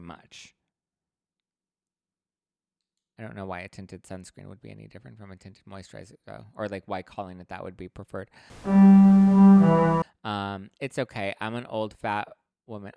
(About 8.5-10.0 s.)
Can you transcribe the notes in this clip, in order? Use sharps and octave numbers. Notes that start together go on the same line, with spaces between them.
G3
G3
E3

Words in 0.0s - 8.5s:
much. I don't know why a tinted sunscreen would be any different from a tinted moisturizer, though, or like why calling it that would be preferred.